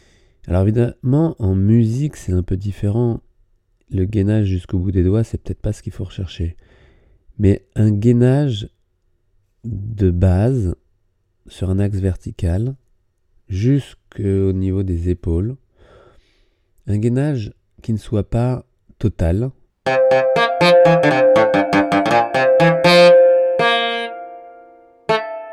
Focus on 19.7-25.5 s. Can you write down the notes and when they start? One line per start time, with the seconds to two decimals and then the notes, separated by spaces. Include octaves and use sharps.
19.86 C3
20.11 C3
20.36 A#3
20.61 F3
20.85 E3
21.03 D3
21.11 C3
21.36 A2
21.54 G2
21.73 G2
21.92 G2
22.06 A2
22.11 A#2
22.34 C3
22.60 E3
22.84 F3
23.59 A#3
25.09 A3